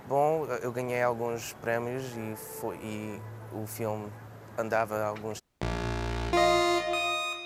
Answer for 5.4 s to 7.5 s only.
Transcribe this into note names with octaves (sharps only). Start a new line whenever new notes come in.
A#1
F4 D#5
D#6